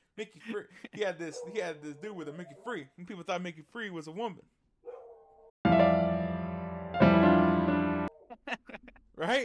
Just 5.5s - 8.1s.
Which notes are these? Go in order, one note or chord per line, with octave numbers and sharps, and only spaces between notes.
F2 E3 G3 F5
E5
D5 F5
F5
F2 E3 G3 C5 E5
E4
D4 F4
D4